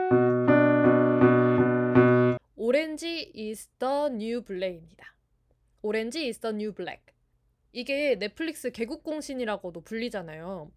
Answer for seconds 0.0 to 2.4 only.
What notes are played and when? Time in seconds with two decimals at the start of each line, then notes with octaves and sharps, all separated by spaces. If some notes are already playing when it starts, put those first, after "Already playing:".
Already playing: F#4
0.11 B2
0.47 B2 D4
0.84 B2
1.21 B2
1.58 B2
1.95 B2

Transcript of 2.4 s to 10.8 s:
오렌지 is the new black입니다. 오렌지 is the new black. 이게 넷플릭스 개국공신이라고도 불리잖아요.